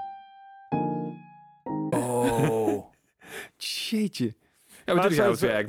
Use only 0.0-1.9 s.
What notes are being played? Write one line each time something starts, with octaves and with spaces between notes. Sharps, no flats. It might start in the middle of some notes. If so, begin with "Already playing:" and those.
Already playing: G5
D3 F3 A#3 D#4 G#5
D#3 G#3 C4 A#5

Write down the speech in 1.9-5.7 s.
Zo. Jeetje. Ja, Maar maar doe je het nou werk?